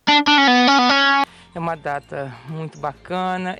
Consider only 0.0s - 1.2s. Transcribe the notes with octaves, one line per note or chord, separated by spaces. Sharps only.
D4
D4
C#4
B3
C#4
B3
C#4